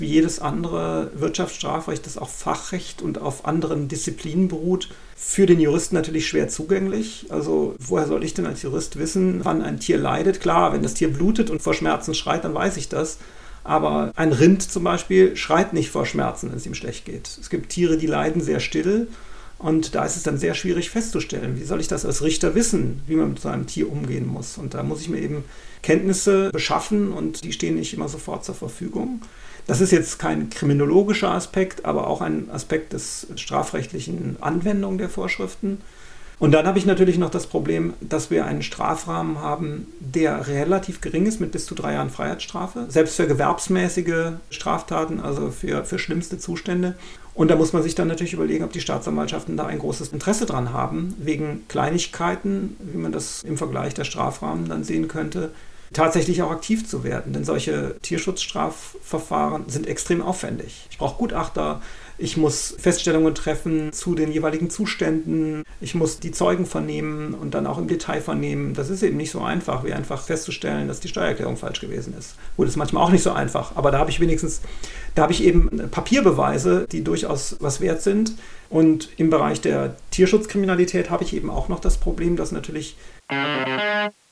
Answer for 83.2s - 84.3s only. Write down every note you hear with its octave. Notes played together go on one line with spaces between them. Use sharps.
C#3
D3
C3
C3
G#3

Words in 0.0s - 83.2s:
jedes andere Wirtschaftsstrafrecht, das auf Fachrecht und auf anderen Disziplinen beruht, für den Juristen natürlich schwer zugänglich. Also woher soll ich denn als Jurist wissen, wann ein Tier leidet? Klar, wenn das Tier blutet und vor Schmerzen schreit, dann weiß ich das. Aber ein Rind zum Beispiel schreit nicht vor Schmerzen, wenn es ihm schlecht geht. Es gibt Tiere, die leiden sehr still und da ist es dann sehr schwierig festzustellen, wie soll ich das als Richter wissen, wie man mit so einem Tier umgehen muss. Und da muss ich mir eben Kenntnisse beschaffen und die stehen nicht immer sofort zur Verfügung. Das ist jetzt kein kriminologischer Aspekt, aber auch ein Aspekt des strafrechtlichen Anwendung der Vorschriften. Und dann habe ich natürlich noch das Problem, dass wir einen Strafrahmen haben, der relativ gering ist mit bis zu drei Jahren Freiheitsstrafe, selbst für gewerbsmäßige Straftaten, also für, für schlimmste Zustände. Und da muss man sich dann natürlich überlegen, ob die Staatsanwaltschaften da ein großes Interesse dran haben, wegen Kleinigkeiten, wie man das im Vergleich der Strafrahmen dann sehen könnte, tatsächlich auch aktiv zu werden. Denn solche Tierschutzstrafverfahren sind extrem aufwendig. Ich brauche Gutachter, ich muss Feststellungen treffen zu den jeweiligen Zuständen, ich muss die Zeugen vernehmen und dann auch im Detail vernehmen. Das ist eben nicht so einfach, wie einfach festzustellen, dass die Steuererklärung falsch gewesen ist. Gut, ist manchmal auch nicht so einfach, aber da habe ich wenigstens, da habe ich eben Papierbeweise, die durchaus was wert sind. Und im Bereich der Tierschutzkriminalität habe ich eben auch noch das Problem, dass natürlich